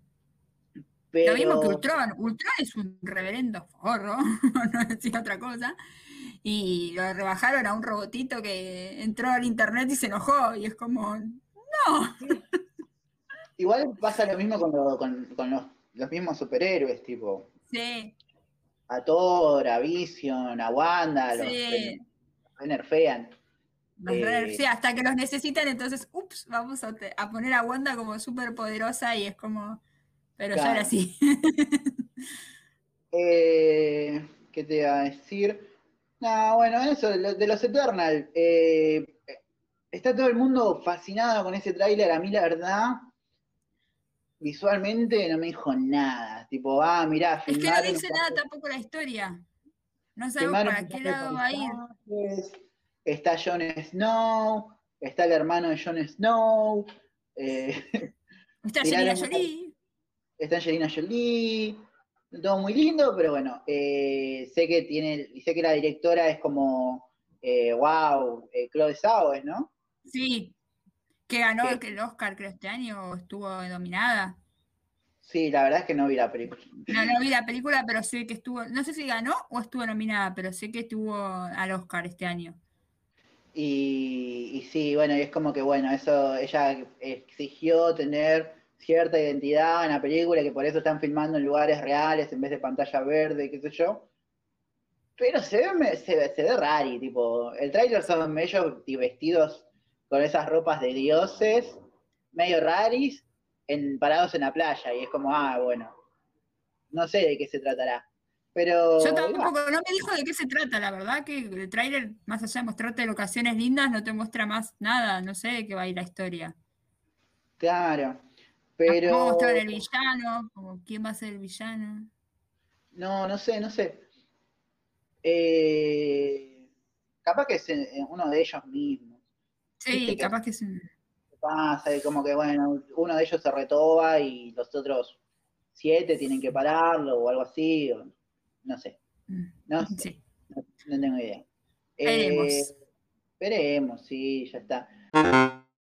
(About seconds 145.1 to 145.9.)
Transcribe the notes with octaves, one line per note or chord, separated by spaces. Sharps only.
D#3
F2
C3